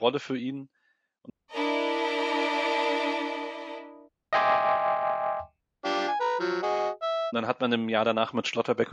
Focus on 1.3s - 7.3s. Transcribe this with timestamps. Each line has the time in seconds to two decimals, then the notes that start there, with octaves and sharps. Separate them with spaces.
1.51 D4 E4 A#4 D#5
4.33 D#5 E5 G5 G#5 C6 D6
5.85 D4 F4 G4
6.08 G#5
6.20 B4 A#5
6.40 F3 F#3
6.63 F#4 G#4 D#5
7.02 E5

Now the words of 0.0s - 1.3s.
Rolle für ihn. Und